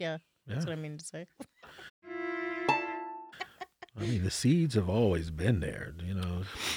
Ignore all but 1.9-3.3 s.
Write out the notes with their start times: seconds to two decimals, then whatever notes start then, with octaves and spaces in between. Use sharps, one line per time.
2.07 E4 F4
2.69 A5